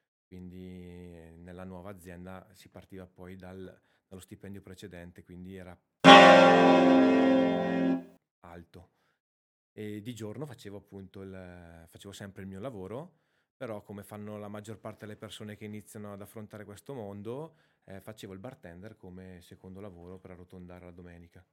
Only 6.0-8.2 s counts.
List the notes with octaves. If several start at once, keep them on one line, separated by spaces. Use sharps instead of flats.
F2 A2 G3